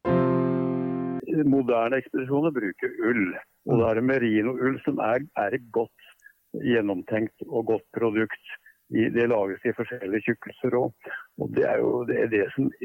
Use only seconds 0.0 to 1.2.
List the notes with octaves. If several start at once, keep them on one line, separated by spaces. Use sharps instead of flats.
C3 F3 C4 F4 C5